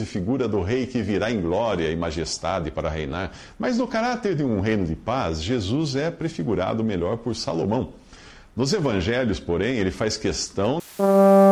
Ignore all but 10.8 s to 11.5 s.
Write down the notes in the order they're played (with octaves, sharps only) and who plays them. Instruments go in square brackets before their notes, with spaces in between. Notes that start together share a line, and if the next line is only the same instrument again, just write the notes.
[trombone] G3